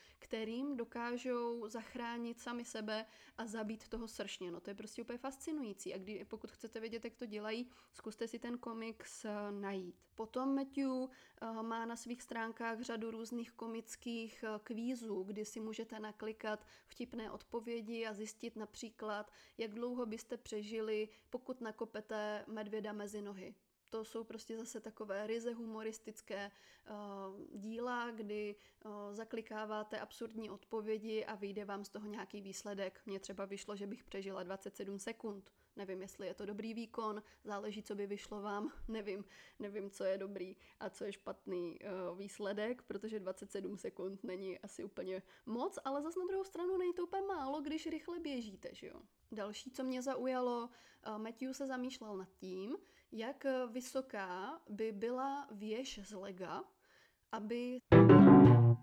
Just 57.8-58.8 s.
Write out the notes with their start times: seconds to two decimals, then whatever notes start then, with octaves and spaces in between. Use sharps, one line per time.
57.92 A#2 E3 G3
58.09 D3 F#3
58.18 G3 C#4
58.27 B2 D3
58.44 A#2